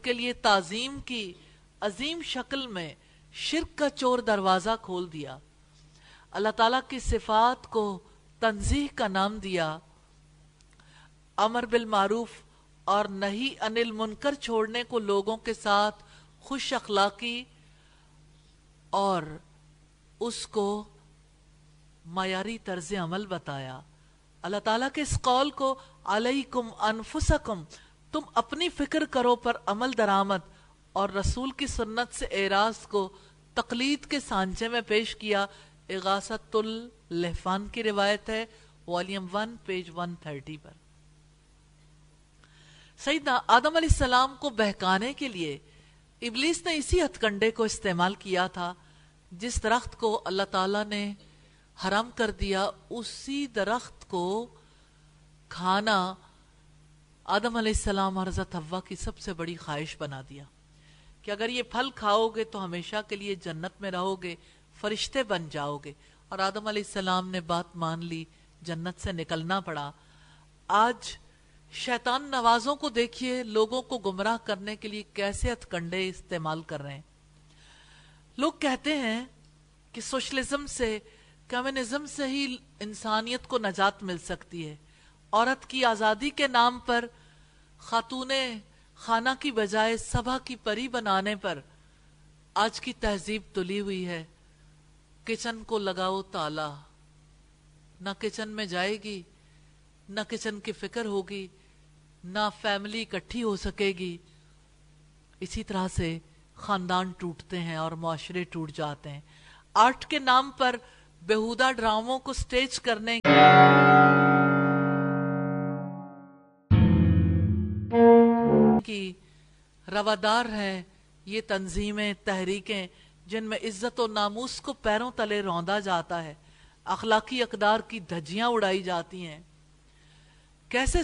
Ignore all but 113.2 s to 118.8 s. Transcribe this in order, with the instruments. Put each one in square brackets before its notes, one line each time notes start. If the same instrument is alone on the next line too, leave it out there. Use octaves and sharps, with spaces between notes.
[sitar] F#2 C#3 D4
[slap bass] F2 G#2 E3 F3
[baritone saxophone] A#3
D2